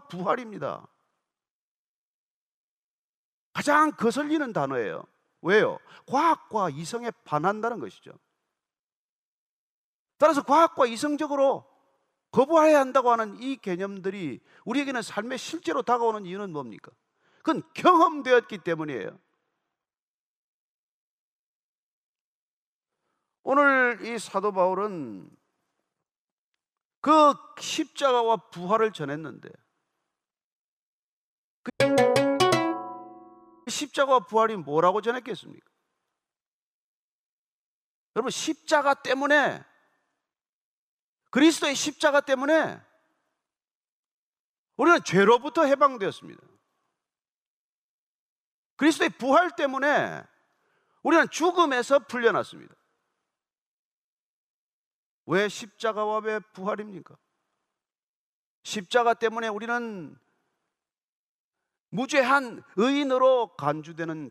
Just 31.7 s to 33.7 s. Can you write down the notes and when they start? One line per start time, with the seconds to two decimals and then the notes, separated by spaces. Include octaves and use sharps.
31.80 C#4
31.98 B3
32.16 C#4
32.40 F#4
32.52 E4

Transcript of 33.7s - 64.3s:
십자가와 부활이 뭐라고 전했겠습니까? 여러분 십자가 때문에 그리스도의 십자가 때문에 우리는 죄로부터 해방되었습니다. 그리스도의 부활 때문에 우리는 죽음에서 풀려났습니다. 왜 십자가와 왜 부활입니까? 십자가 때문에 우리는 무죄한 의인으로 간주되는